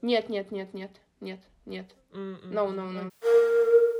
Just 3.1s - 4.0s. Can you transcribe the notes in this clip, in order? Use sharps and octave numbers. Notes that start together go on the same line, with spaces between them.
A#4